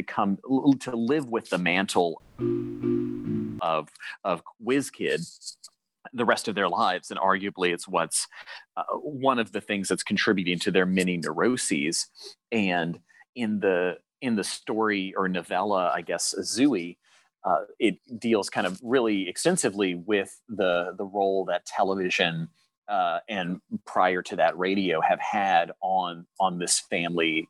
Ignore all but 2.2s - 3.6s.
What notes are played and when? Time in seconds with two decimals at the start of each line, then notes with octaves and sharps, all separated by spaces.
2.39 B2 B3 D4 F4
2.81 B2 B3 D4 F4
3.24 A2 E3 A3 D4 F4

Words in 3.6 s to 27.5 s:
of of whiz kid the rest of their lives. And arguably, it's what's uh, one of the things that's contributing to their many neuroses. And in the in the story or novella, I guess Zooey, uh, it deals kind of really extensively with the the role that television uh, and prior to that, radio have had on on this family